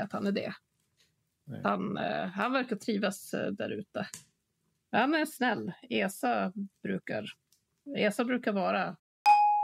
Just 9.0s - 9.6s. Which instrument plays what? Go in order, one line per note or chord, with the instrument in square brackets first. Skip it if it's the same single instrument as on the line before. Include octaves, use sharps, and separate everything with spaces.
[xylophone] G#5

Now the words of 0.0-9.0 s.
att han är det. Nej. Han, eh, han verkar trivas eh, där ute. Han är snäll. Esa brukar, Esa brukar vara